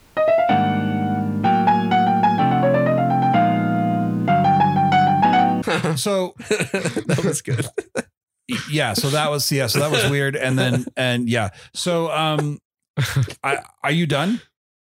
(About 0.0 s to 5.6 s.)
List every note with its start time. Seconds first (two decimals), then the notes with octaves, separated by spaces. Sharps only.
0.17 D#5
0.28 E5
0.38 F5
0.49 G#2 D#3 G3 A#3 D4 F#5
1.44 A2 F#3 A#3 G5
1.67 G#5
1.91 F#5
2.07 G5
2.23 G#5
2.38 C3 F3 A3 D4 G5
2.51 F#5
2.63 C#5
2.74 D5
2.86 D#5
2.98 F5
3.10 G5
3.22 G5
3.33 A#2 F3 G#3 B3 D#4 F5
4.28 G2 D3 F#3 F5
4.44 G5
4.60 G#5
4.76 G5
4.92 F#5
5.07 G5
5.22 A2 F#3 B3 D#4 G#5
5.33 F#5
5.38 G5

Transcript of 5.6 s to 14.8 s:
So that was good. yeah. So that was yeah. So that was weird. And then and yeah. So um, I are you done?